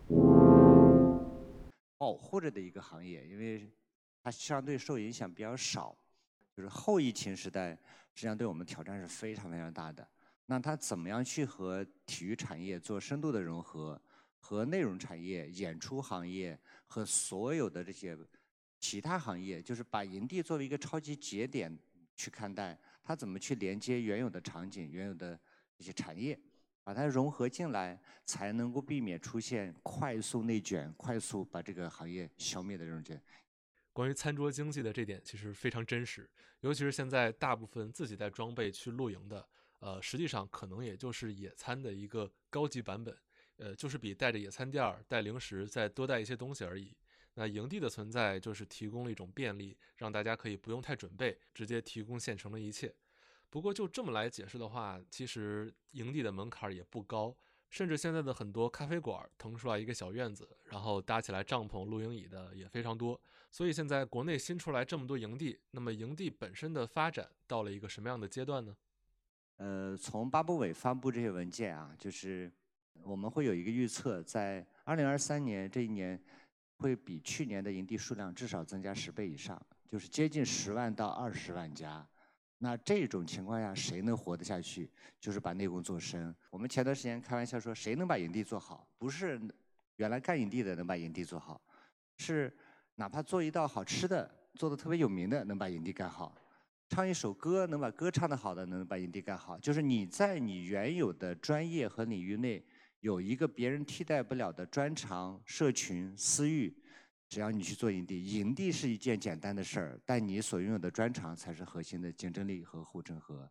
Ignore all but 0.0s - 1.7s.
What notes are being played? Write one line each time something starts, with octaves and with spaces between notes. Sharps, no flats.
E2 C3 F3 A3 C4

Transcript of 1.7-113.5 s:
保护着的一个行业，因为它相对受影响比较少。就是后疫情时代，实际上对我们挑战是非常非常大的。那它怎么样去和体育产业做深度的融合，和内容产业、演出行业和所有的这些其他行业，就是把营地作为一个超级节点去看待，它怎么去连接原有的场景、原有的这些产业？把它融合进来，才能够避免出现快速内卷、快速把这个行业消灭的这种。关于餐桌经济的这点，其实非常真实。尤其是现在大部分自己带装备去露营的，呃，实际上可能也就是野餐的一个高级版本，呃，就是比带着野餐垫儿、带零食再多带一些东西而已。那营地的存在就是提供了一种便利，让大家可以不用太准备，直接提供现成的一切。不过就这么来解释的话，其实营地的门槛也不高，甚至现在的很多咖啡馆腾出来一个小院子，然后搭起来帐篷、露营椅的也非常多。所以现在国内新出来这么多营地，那么营地本身的发展到了一个什么样的阶段呢？呃，从八部委发布这些文件啊，就是我们会有一个预测，在二零二三年这一年会比去年的营地数量至少增加十倍以上，就是接近十万到二十万家。那这种情况下，谁能活得下去？就是把内功做深。我们前段时间开玩笑说，谁能把营地做好？不是原来干营地的能把营地做好，是哪怕做一道好吃的、做的特别有名的能把营地干好，唱一首歌能把歌唱得好的能把营地干好。就是你在你原有的专业和领域内有一个别人替代不了的专长、社群、私域。只要你去做营地，营地是一件简单的事儿，但你所拥有的专长才是核心的竞争力和护城河。